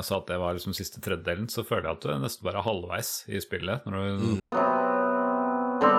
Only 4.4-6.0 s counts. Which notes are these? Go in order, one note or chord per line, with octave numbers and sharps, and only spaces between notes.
C3 F#3 B3
D3 G3 C4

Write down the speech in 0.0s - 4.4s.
jeg sa at det var liksom siste tredjedelen, så føler jeg at du er nesten bare halvveis i spillet når du, mm.